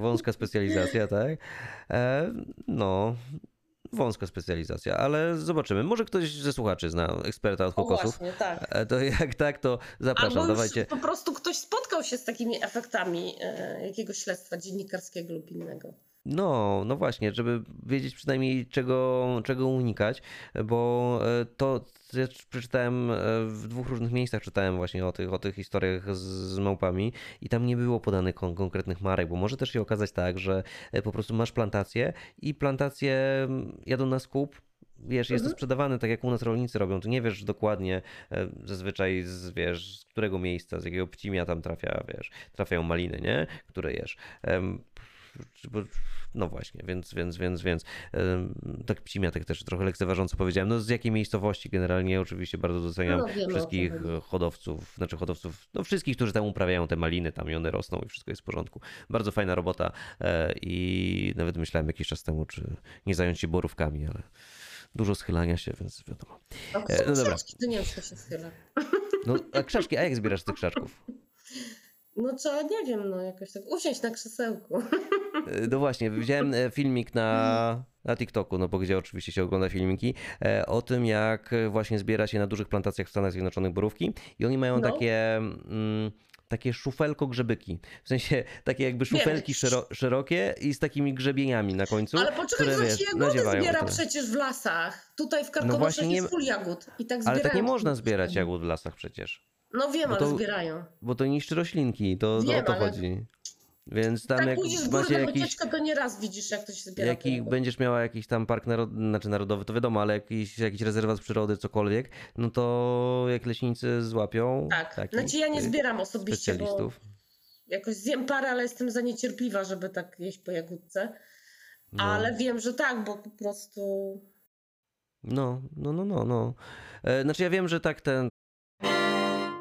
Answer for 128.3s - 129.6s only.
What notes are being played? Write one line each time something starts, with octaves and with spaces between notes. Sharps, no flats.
G2 D3 G#3 F4 G4 C6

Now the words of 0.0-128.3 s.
wąska specjalizacja, tak? E, no, wąska specjalizacja, ale zobaczymy. Może ktoś ze słuchaczy zna eksperta od kokosów. O właśnie, tak. E, to jak tak, to zapraszam, Albo dawajcie. po prostu ktoś spotkał się z takimi efektami jakiegoś śledztwa dziennikarskiego lub innego. No, no właśnie, żeby wiedzieć przynajmniej czego, czego unikać, bo e, to ja przeczytałem e, w dwóch różnych miejscach, czytałem właśnie o tych, o tych historiach z, z małpami i tam nie było podanych kon konkretnych marek, bo może też się okazać tak, że e, po prostu masz plantację i plantacje jadą na skup, wiesz, jest to mhm. sprzedawane tak jak u nas rolnicy robią, to nie wiesz dokładnie zazwyczaj z, wiesz, z którego miejsca, z jakiego pcimia tam trafia, wiesz, trafiają maliny, nie? Które jesz no właśnie, więc, więc, więc, więc tak pcimiatek też trochę lekceważąco powiedziałem. No z jakiej miejscowości generalnie oczywiście bardzo doceniam no, wszystkich hodowców, znaczy hodowców, no wszystkich, którzy tam uprawiają te maliny, tam i one rosną i wszystko jest w porządku. Bardzo fajna robota e, i nawet myślałem jakiś czas temu, czy nie zająć się borówkami, ale dużo schylania się, więc wiadomo. No, no dobra. to nie wiem, się schyla. No, a krzaczki, a jak zbierasz tych krzaczków? No trzeba, nie wiem, no jakoś tak usiąść na krzesełku. E, no właśnie, widziałem e, filmik na, na TikToku, no bo gdzie oczywiście się ogląda filmiki, e, o tym jak właśnie zbiera się na dużych plantacjach w Stanach Zjednoczonych borówki i oni mają no. takie... Mm, takie szufelko-grzebyki. W sensie takie jakby szufelki szero, szerokie i z takimi grzebieniami na końcu. Ale poczekaj, które, wiesz, jagody zbiera przecież w lasach. Tutaj w Karkonoszach no jest full jagód. I tak ale tak nie można zbierać jagód w lasach przecież. No wiem, to, ale zbierają. Bo to niszczy roślinki, to, wiem, o to ale... chodzi. Więc tam tak jak pójdziesz macie jakiś, to nie raz widzisz, jak to się zbiera. Jaki będziesz miała jakiś tam park narod, znaczy narodowy, to wiadomo, ale jakiś, jakiś rezerwat przyrody, cokolwiek, no to jak leśnicy złapią. Tak, takich, znaczy ja nie zbieram osobiście, bo jakoś zjem parę, ale jestem za niecierpliwa, żeby tak jeść po jagódce. No. Ale wiem, że tak, bo po prostu No, no, no, no, no. E, znaczy ja wiem, że tak ten,